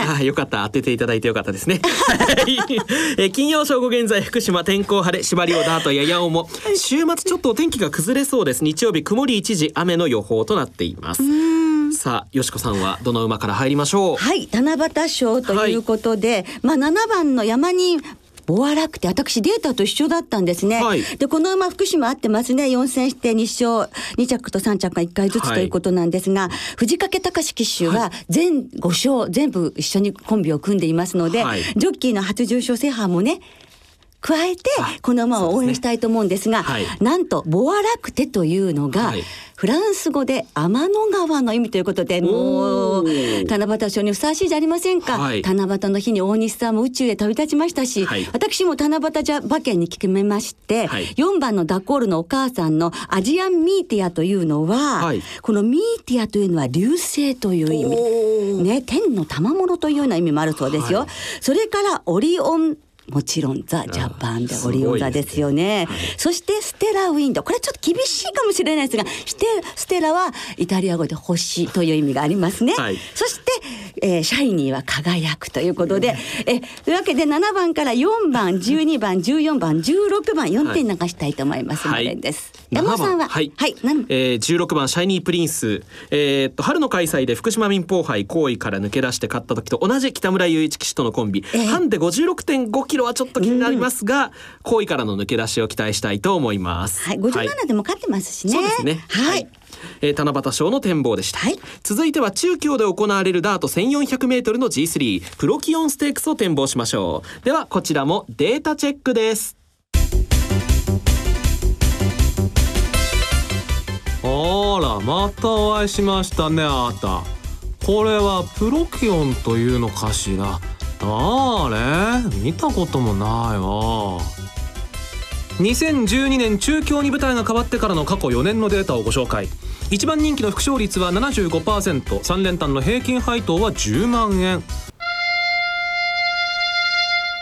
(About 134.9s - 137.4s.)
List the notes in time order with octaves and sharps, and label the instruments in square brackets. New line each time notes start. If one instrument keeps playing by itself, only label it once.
[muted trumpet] F5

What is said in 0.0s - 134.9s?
あよかった。当てていただいてよかったですね。はい。えー金曜正午現在福島天候晴れ縛りをダートややおも週末ちょっとお天気が崩れそうです。日曜日曇り一時雨の予報となっています。さあよしこさんはどの馬から入りましょう？はい七夕賞ということで、まあ7番の山に ボアラクテ私データと一緒だったんですね、はい。でこの馬福島合ってますね。4戦して2勝2着と3着が1回ずつはいとい。うことなんですが、藤掛隆騎手は全5勝全部一緒にコンビを組んでいますので、はい。ジョッキーの初重賞制覇もね加えてあこの馬を応援したいと思うんですがはい。なんとボアラクテというのが、はい。フランス語で天の川の意味ということでもう七夕賞にふさわしいじゃありませんか、はい。七夕の日に大西さんも宇宙へ旅立ちましたし、はい。私も七夕じゃ馬券に決めまして、はい。4番のダコールのお母さんのアジアンミーティアというのは、はい。このミーティアというのは流星という意味。ね、天の賜物というような意味もあるそうですよ。はい。それからオリオンもちろんザ・ジャパンでオリオン座ですよね。そしてステラウィンド。これちょっと厳しいかもしれないですが、ステステラはイタリア語で星という意味がありますね。はいそして、えーシャイニーは輝くということで、えというわけで7番から4番、12番、14番、16番、4点流したいと思います。はいです。山本さんは、は？い、はい、何えー、16番シャイニープリンス、えーっと春の開催で福島民報杯好位から抜け出して勝った時と同じ北村友一騎手とのコンビ、ええ。ハンデ56.5キロはちょっと気になりますが、行為からの抜け出しを期待したいと思います。はい、57でも勝ってますしね。そうですね。はい。えー七夕賞の展望でした、はい。続いては中京で行われるダート 1400m の G3 プロキオンステークスを展望しましょう。ではこちらもデータチェックですあらまたお会いしましたねあなた。これはプロキオンというのかしら？あれ見たこともないわ。2012年中京に舞台が変わってからの過去4年のデータをご紹介。一番人気の副勝率は 75%3 連単の平均配当は10万円。